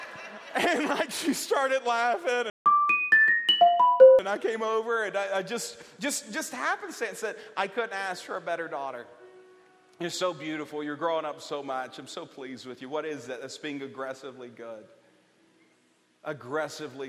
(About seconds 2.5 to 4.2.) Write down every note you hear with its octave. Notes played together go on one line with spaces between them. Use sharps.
D6
D#7
A6
A#6
F#7
F5
B5
C5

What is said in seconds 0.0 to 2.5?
and like she started laughing